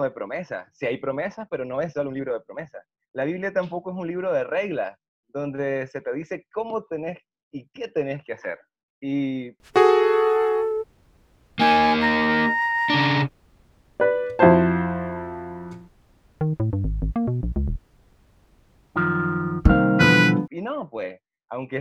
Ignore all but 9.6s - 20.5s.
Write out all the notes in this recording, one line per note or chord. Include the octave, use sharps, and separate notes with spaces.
F#4 G#4 A4
A#3 D#4 G#5
A#5
C#3 D4
B4 D5
F2 E4 F#4 C5 A5
D#3
A2
G2
G#1
G#1
A#3
B2
A#1
C#2
D#1
F#2 D#3 F3
C2 D#3 G3 A#3 C4 F5
B2 D3 E3 F3 B3 B4